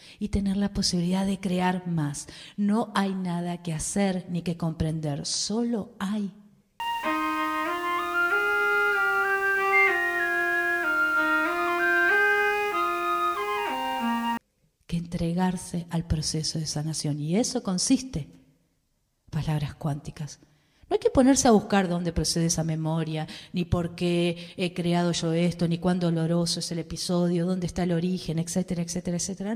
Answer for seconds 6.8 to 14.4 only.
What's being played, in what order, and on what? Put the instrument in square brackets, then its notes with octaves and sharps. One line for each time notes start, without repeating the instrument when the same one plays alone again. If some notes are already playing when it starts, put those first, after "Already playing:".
Already playing: [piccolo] A#5
[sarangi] D#4 [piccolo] C6
[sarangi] F4 [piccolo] C6
[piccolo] C6
D#6
F6
[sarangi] G#4 [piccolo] F6
[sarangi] G4
[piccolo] G6
G6
[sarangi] G4
[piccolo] C7
[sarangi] F4 [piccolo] A#6
[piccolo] G#6
[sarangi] D#4 [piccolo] F6
[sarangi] D#4
[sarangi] F4 [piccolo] D#6
[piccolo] D#6
C6
G6
[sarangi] G#4
[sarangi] F4 [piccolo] D#6
[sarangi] G#4 [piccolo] C6
[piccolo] C6
A#5
[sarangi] C4
A#3
[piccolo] A#5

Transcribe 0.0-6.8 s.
y tener la posibilidad de crear más. No hay nada que hacer ni que comprender, solo hay